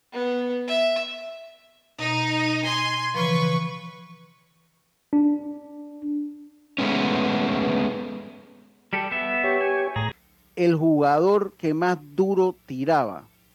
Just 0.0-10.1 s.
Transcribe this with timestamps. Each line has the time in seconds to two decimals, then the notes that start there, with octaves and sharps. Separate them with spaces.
0.13 B3
0.68 E5
1.99 B2 D#4
2.65 G#5 C6
3.15 C#3 E3 F3 B4 C#6
5.13 D4
6.78 G#3 A3 B3 C#4
8.93 G3 G4 A4
9.11 B3 E5
9.44 G4 C#5
9.61 G#5
9.96 A2 G#4 A#5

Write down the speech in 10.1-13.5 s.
el jugador que más duro tiraba